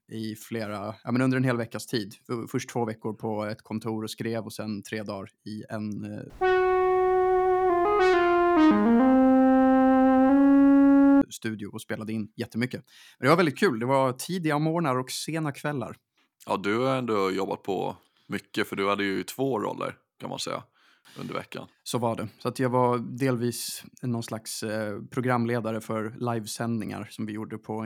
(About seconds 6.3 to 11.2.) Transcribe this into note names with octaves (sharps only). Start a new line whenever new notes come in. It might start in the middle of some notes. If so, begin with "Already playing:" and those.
F#4
F4
G#4
F#4
F4
D#4
G#3
A#3
C4
C#4